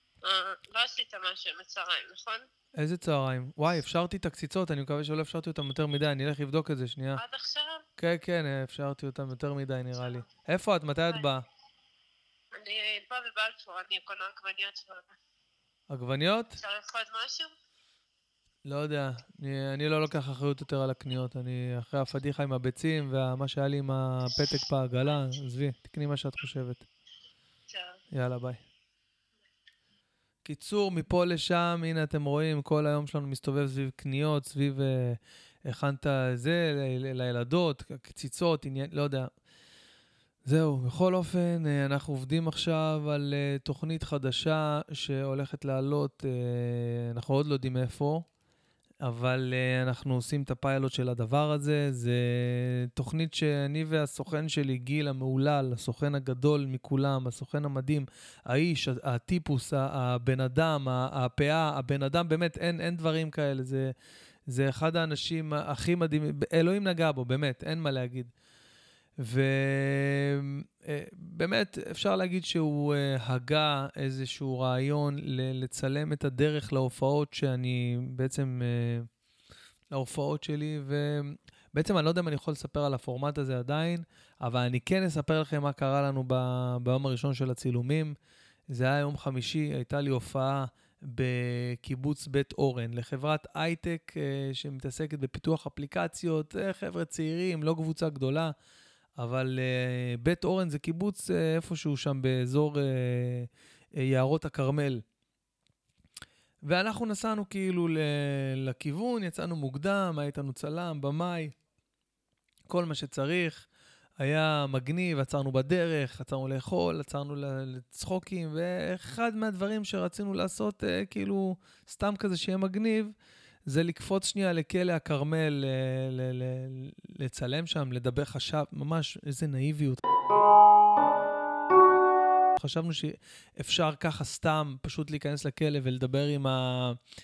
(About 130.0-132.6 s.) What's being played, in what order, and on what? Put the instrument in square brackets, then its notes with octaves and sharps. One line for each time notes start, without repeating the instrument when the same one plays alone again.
[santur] B5
G#3
D4
F#4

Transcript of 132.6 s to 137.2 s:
חשבנו שאפשר ככה סתם פשוט להיכנס לכלא ולדבר עם ה...